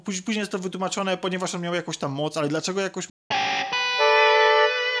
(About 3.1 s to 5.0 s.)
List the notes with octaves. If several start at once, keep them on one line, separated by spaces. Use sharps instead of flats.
C#4 G4
B4
A4 D5